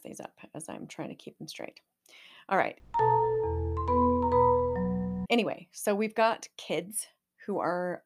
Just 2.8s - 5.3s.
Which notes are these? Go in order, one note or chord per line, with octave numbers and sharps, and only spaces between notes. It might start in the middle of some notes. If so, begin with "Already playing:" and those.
A#5
B2 A4 A5
E2
C6
B3 B4 B5
A#5
B2 B4 B5
F#3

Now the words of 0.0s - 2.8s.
these up as I'm trying to keep them straight. All right.